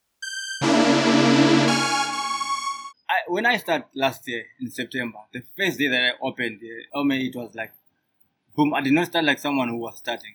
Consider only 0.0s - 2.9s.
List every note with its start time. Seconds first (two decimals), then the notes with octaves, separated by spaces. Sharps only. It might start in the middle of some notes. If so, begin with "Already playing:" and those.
0.22 G6
0.61 C#3 A#3 D4 E4
1.67 G#5 C#6 F6
2.12 C#6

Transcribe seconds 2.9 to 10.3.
I, when I started last year in September, the first day that I opened the Ome, it was like, boom. I did not start like someone who was starting.